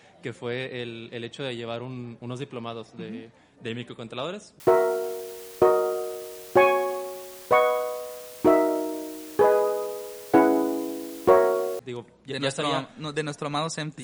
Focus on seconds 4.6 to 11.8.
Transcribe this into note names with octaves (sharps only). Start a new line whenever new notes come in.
F#4 A#4 E5
F#4 A#4 D#5
F#4 C#5 G#5 C#6
B4 D#5 F#5 C#6
D#4 F#4 A#4 E5
G#4 B4 D#5
C#4 E4 G#4 B4 F#5
F#4 A#4 C#5 E5